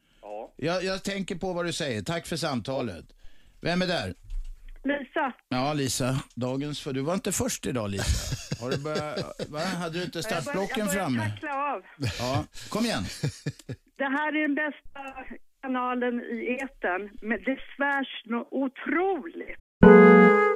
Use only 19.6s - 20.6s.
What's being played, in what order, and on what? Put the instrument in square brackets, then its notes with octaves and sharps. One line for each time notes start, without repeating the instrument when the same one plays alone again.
[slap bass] F#3 A#3 [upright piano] G#3 [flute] G#4 [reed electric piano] A4 B4 F#6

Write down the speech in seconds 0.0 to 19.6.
Ja. jag, jag tänker på vad du säger. Tack för samtalet. Vem är där? Lisa, Ja, Lisa. Dagens för Du var inte först idag, Lisa. Har du börjat, va? Hade du inte startblocken jag börjar framme? tackla av. Ja, kom igen. Det här är den bästa kanalen i etern, men det svärs något otroligt.